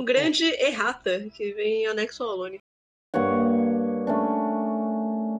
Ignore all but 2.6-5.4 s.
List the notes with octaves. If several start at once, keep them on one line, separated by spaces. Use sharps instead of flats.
G2 A#3 C#5 F#5
A3 C#4 D4